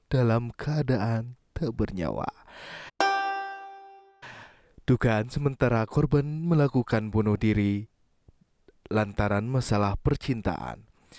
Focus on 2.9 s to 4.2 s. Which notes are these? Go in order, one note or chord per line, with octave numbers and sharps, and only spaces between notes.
G4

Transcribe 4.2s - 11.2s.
Dugaan sementara korban melakukan bunuh diri lantaran masalah percintaan.